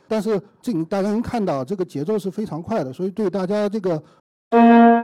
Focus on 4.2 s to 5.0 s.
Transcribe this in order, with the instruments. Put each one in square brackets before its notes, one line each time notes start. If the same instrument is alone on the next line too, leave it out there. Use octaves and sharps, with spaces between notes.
[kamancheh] A#3